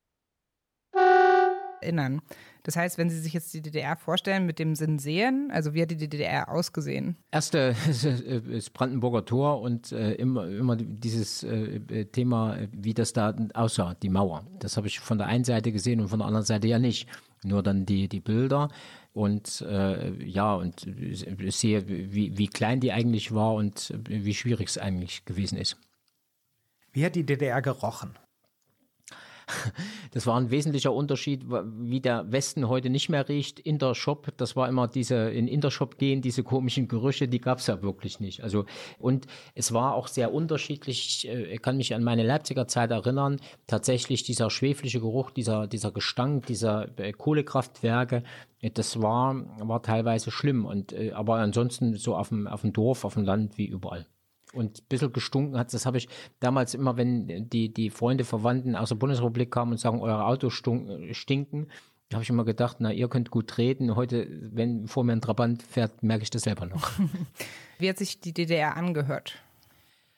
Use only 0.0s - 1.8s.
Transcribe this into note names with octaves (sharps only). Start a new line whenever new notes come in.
F#4 G4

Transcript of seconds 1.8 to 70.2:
erinnern. Das heißt, wenn sie sich jetzt die DDR vorstellen, mit dem Sinn sehen, also wie hat die DDR ausgesehen? Erste ist Brandenburger Tor und äh, immer, immer dieses äh, Thema, wie das da aussah, die Mauer. Das habe ich von der einen Seite gesehen und von der anderen Seite ja nicht. Nur dann die, die Bilder und äh, ja, und sehe, wie, wie klein die eigentlich war und wie schwierig es eigentlich gewesen ist. Wie hat die DDR gerochen? Das war ein wesentlicher Unterschied, wie der Westen heute nicht mehr riecht. Intershop, das war immer diese, in Intershop gehen, diese komischen Gerüche, die gab's ja wirklich nicht. Also, und es war auch sehr unterschiedlich. Ich kann mich an meine Leipziger Zeit erinnern. Tatsächlich dieser schwefliche Geruch, dieser, dieser Gestank, dieser äh, Kohlekraftwerke, das war, war teilweise schlimm. Und, äh, aber ansonsten so auf dem, auf dem Dorf, auf dem Land wie überall und ein bisschen gestunken hat. Das habe ich damals immer, wenn die, die Freunde, Verwandten aus der Bundesrepublik kamen und sagen, eure Autos stinken, habe ich immer gedacht, na, ihr könnt gut reden. Heute, wenn vor mir ein Trabant fährt, merke ich das selber noch. Wie hat sich die DDR angehört?